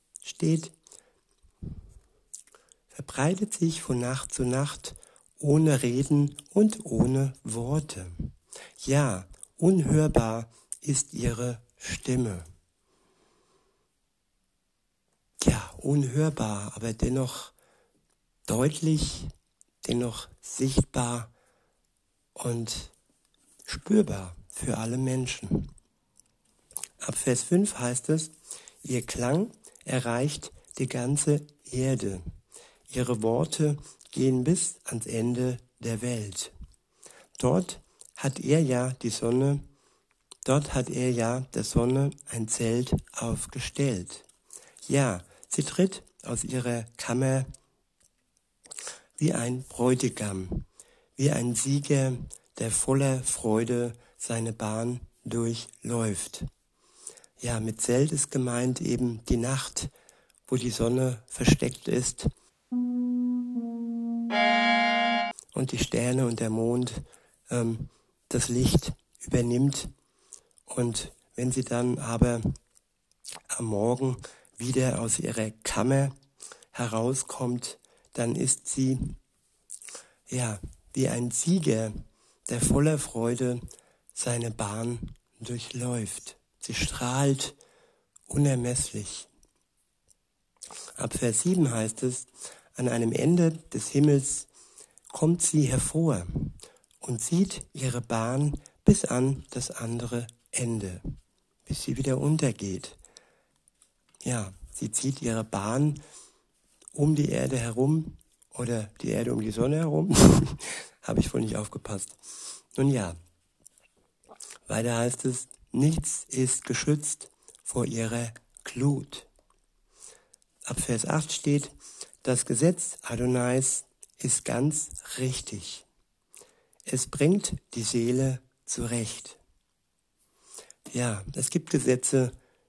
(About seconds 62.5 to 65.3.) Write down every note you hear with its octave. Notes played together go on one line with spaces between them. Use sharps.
B3
A#3
G#3 F5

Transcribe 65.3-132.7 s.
und die Sterne und der Mond ähm, das Licht übernimmt. Und wenn sie dann aber am Morgen wieder aus ihrer Kammer herauskommt, dann ist sie ja wie ein Sieger, der voller Freude seine Bahn durchläuft. Sie strahlt unermesslich. Ab Vers 7 heißt es, an einem Ende des Himmels kommt sie hervor und sieht ihre Bahn bis an das andere Ende, bis sie wieder untergeht. Ja, sie zieht ihre Bahn um die Erde herum oder die Erde um die Sonne herum. Habe ich wohl nicht aufgepasst. Nun ja, weiter heißt es, nichts ist geschützt vor ihrer Glut. Ab Vers 8 steht, das Gesetz Adonais ist ganz richtig. Es bringt die Seele zurecht. Ja, es gibt Gesetze,